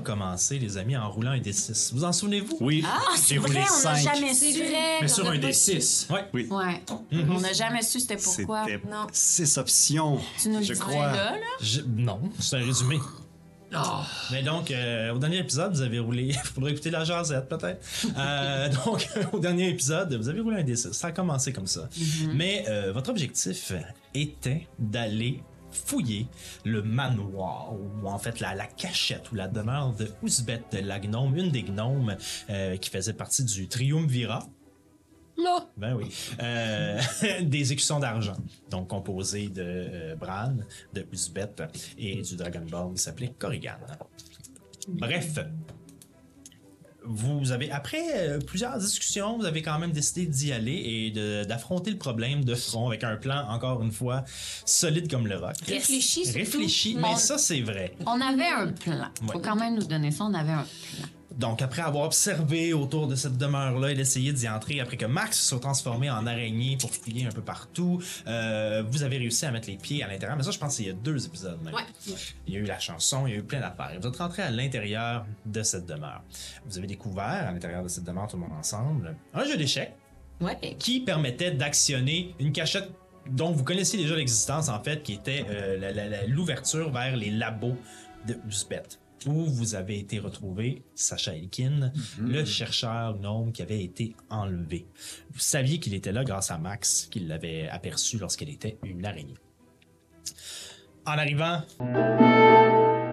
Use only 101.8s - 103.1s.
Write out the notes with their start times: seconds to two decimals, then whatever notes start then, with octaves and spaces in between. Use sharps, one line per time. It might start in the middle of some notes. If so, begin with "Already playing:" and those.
Already playing: B2
101.94 A3 E4 G4
102.20 B2 A4
102.47 A3 E4 G4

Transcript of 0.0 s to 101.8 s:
commencé, les amis, en roulant un D6. Vous en souvenez-vous? Oui. Ah, c'est J'ai vrai, roulé on n'a jamais su. Mais sur un des 6. Ouais. Oui. Ouais. On n'a jamais su c'était pourquoi. C'était Non. six options. Tu nous le je crois. là, là? Je- Non, c'est un résumé. Ah. Mais donc, euh, au dernier épisode, vous avez roulé. faudrait écouter la jasette, peut-être. Euh, donc, au dernier épisode, vous avez roulé un D6. Ça a commencé comme ça. Mais euh, votre objectif était d'aller fouiller le manoir, ou en fait la, la cachette ou la demeure de Ouzbet, la gnome, une des gnomes euh, qui faisait partie du Triumvirat. Non. Ben oui. Euh, des écussons d'argent. Donc composés de euh, Bran, de Uzbet et du Dragonborn qui s'appelait Corrigan. Bref. Vous avez, après euh, plusieurs discussions, vous avez quand même décidé d'y aller et d'affronter le problème de front avec un plan, encore une fois, solide comme le roc. Réfléchi. Réfléchi, mais ça, c'est vrai. On avait un plan. Faut Ouais. quand même nous donner ça. On avait un plan. Donc, après avoir observé autour de cette demeure-là et d'essayer d'y entrer, après que Max se soit transformé en araignée pour fouiller un peu partout, euh, vous avez réussi à mettre les pieds à l'intérieur. Mais ça, je pense qu'il y a deux épisodes même. Ouais. Il y a eu la chanson, il y a eu plein d'affaires. Et vous êtes rentré à l'intérieur de cette demeure. Vous avez découvert, à l'intérieur de cette demeure, tout le monde ensemble, un jeu d'échecs Ouais. qui permettait d'actionner une cachette dont vous connaissiez déjà l'existence, en fait, qui était euh, l'ouverture vers les labos de Uzbet, où vous avez été retrouvé Sacha Elkin, le chercheur gnome qui avait été enlevé. Vous saviez qu'il était là grâce à Max, qui l'avait aperçu lorsqu'elle était une araignée. En arrivant